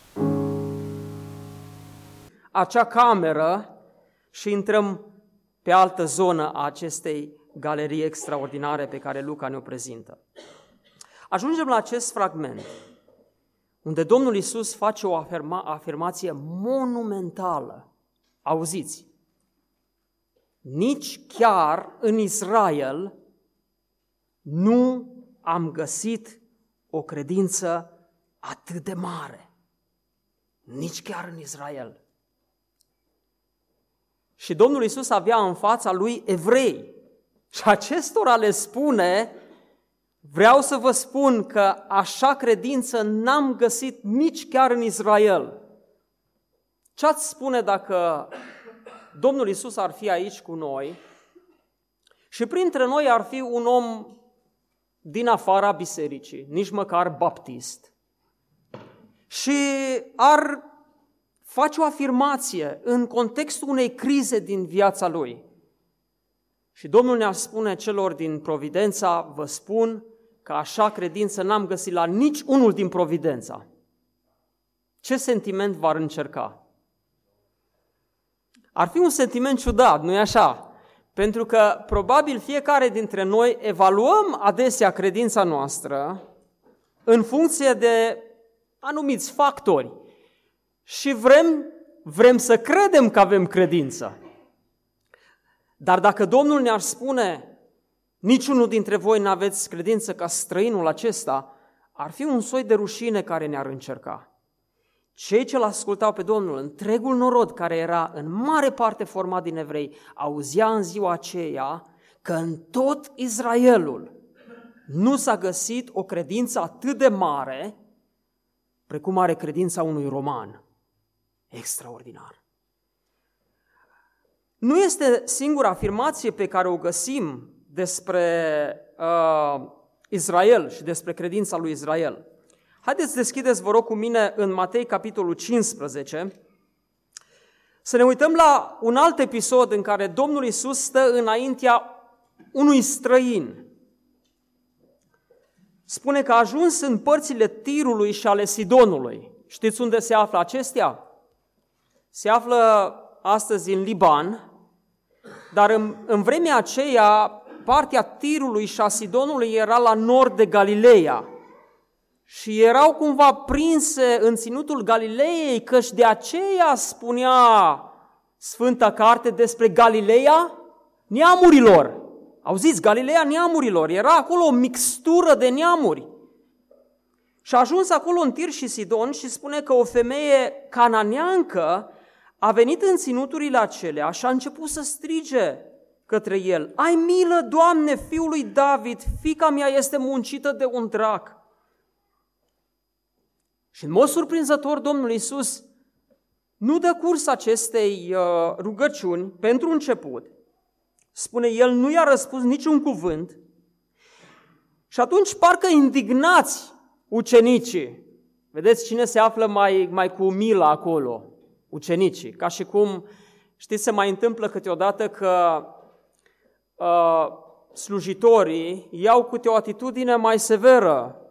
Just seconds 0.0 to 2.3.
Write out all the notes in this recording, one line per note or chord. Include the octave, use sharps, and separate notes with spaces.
G#2 D#3 G#3 C#4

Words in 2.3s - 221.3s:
acea cameră și intrăm pe altă zonă a acestei galerii extraordinare pe care Luca ne-o prezintă. Ajungem la acest fragment, unde Domnul Isus face o afirma, afirmație monumentală. Auziți, nici chiar în Israel nu am găsit o credință atât de mare. Nici chiar în Israel. Și Domnul Isus avea în fața lui evrei. Și acestora le spune, vreau să vă spun că așa credință n-am găsit nici chiar în Israel. Ce ați spune dacă Domnul Isus ar fi aici cu noi și printre noi ar fi un om din afara bisericii, nici măcar baptist, și ar face o afirmație în contextul unei crize din viața lui. Și Domnul ne-a spune celor din Providența, vă spun că așa credință n-am găsit la nici unul din Providența. Ce sentiment v-ar încerca? Ar fi un sentiment ciudat, nu-i așa? Pentru că probabil fiecare dintre noi evaluăm adesea credința noastră în funcție de anumiți factori și vrem, vrem să credem că avem credință. Dar dacă Domnul ne-ar spune, niciunul dintre voi nu aveți credință ca străinul acesta, ar fi un soi de rușine care ne-ar încerca. Cei ce l-ascultau pe Domnul, întregul norod care era în mare parte format din evrei, auzea în ziua aceea că în tot Israelul nu s-a găsit o credință atât de mare precum are credința unui roman. Extraordinar. Nu este singura afirmație pe care o găsim despre uh, Israel și despre credința lui Israel. Haideți deschideți, vă rog, cu mine în Matei, capitolul 15, să ne uităm la un alt episod în care Domnul Isus stă înaintea unui străin. Spune că a ajuns în părțile Tirului și ale Sidonului. Știți unde se află acestea? Se află astăzi în Liban, dar în, în vremea aceea partea Tirului și a Sidonului era la nord de Galileea și erau cumva prinse în ținutul Galileei, căci de aceea spunea Sfânta Carte despre Galileea neamurilor. Auziți, Galileea neamurilor, era acolo o mixtură de neamuri. Și a ajuns acolo în Tir și Sidon și spune că o femeie cananeancă a venit în ținuturile acelea și a început să strige către el, Ai milă, Doamne, fiul lui David, fica mea este muncită de un drac. Și în mod surprinzător, Domnul Isus nu dă curs acestei uh, rugăciuni pentru început. Spune, El nu i-a răspuns niciun cuvânt. Și atunci parcă indignați ucenicii. Vedeți cine se află mai, mai cu milă acolo? Ucenicii. Ca și cum, știți, se mai întâmplă câteodată că uh, slujitorii iau câte o atitudine mai severă